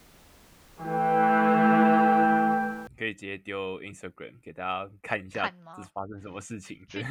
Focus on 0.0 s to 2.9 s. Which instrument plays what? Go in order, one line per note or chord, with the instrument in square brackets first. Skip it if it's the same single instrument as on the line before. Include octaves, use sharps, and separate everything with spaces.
[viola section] E3 A3 [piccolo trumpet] G5